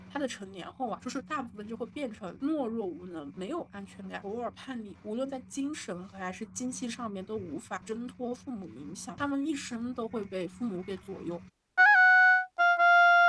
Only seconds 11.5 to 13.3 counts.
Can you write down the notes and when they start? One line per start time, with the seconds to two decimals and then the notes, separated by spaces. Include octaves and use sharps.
11.78 F#5
11.86 G#5
11.95 F#5
12.59 F5
12.79 F5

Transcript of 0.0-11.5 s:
他的成年后啊，就是大部分就会变成懦弱无能，没有安全感，偶尔叛逆，无论在精神还是经济上面都无法挣脱父母影响，他们一生都会被父母给左右。